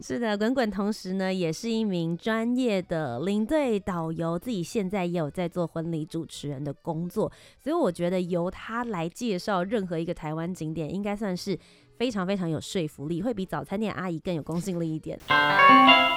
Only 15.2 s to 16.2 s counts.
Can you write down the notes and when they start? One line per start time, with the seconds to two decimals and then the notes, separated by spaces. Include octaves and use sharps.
15.30 D3 C5
15.50 G3
15.59 C#5
15.69 C4
15.87 E4 F5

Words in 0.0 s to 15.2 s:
是的，滚滚同时呢也是一名专业的领队导游，自己现在也有在做婚礼主持人的工作，所以我觉得由他来介绍任何一个台湾景点，应该算是。非常非常有说服力，会比早餐店阿姨更有公信力一点。